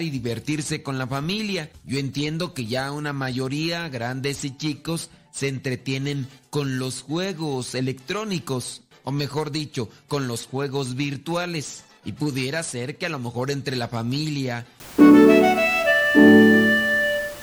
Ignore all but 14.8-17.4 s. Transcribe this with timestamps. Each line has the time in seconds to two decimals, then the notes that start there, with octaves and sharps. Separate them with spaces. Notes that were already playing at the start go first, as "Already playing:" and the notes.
14.98 B2 F#3 A3 D4 F#4
15.13 A4
15.28 E5
15.42 F#5
15.56 E5
15.86 D5
16.15 A2 F#3 A3 D4